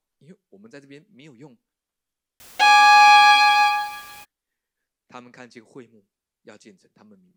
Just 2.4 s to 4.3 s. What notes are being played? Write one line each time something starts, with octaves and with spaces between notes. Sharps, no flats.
G#5 D6